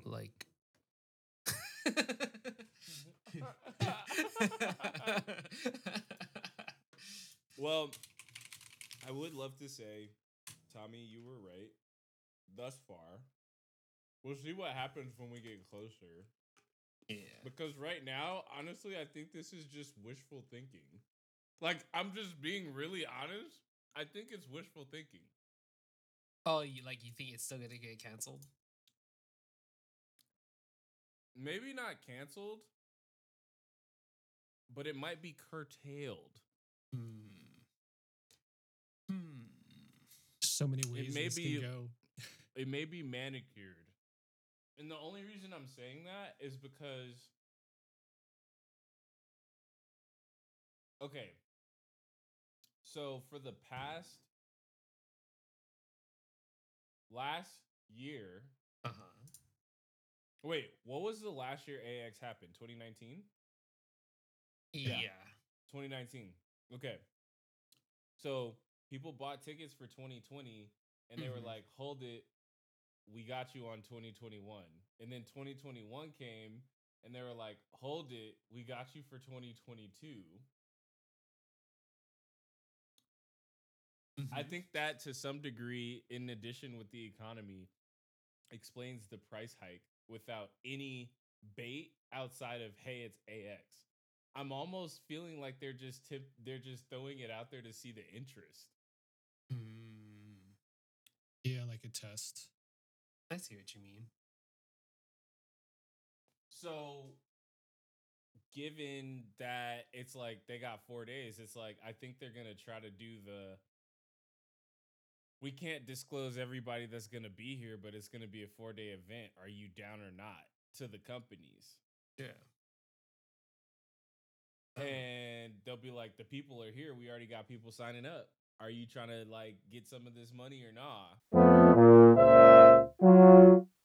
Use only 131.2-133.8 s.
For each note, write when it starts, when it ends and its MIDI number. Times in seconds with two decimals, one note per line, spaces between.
131.34 131.72 41
131.34 131.72 53
131.34 131.72 57
131.34 131.72 59
131.75 132.11 46
132.17 132.81 37
132.17 132.81 46
132.17 132.81 72
132.17 132.81 76
133.02 133.54 54
133.02 133.54 65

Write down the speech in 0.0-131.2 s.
like. Well, I would love to say, Tommy, you were right thus far. We'll see what happens when we get closer. yeah. Because right now, honestly, I think this is just wishful thinking. Like, I'm just being really honest. I think it's wishful thinking. Oh, you like you think it's still gonna get canceled? Maybe not canceled, but it might be curtailed. Hmm. Hmm. So many ways it may this be- can go. it may be manicured. And the only reason I'm saying that is because Okay. So for the past last year, Uh huh. wait, what was the last year AX happened? 2019? Yeah. Yeah. 2019. Okay. So people bought tickets for 2020 and they were Mhm. like, hold it, we got you on 2021. And then 2021 came and they were like, hold it, we got you for 2022. I Mhm. think that to some degree, in addition with the economy, explains the price hike without any bait outside of hey, it's AX. I'm almost feeling like they're just tip they're just throwing it out there to see the interest. Hmm. Yeah, like a test. I see what you mean. So, given that it's like they got four days, it's like I think they're gonna try to do the. We can't disclose everybody that's gonna be here, but it's gonna be a four day event. Are you down or not to the companies? Yeah. And they'll be like, the people are here. We already got people signing up. Are you trying to like get some of this money or nah?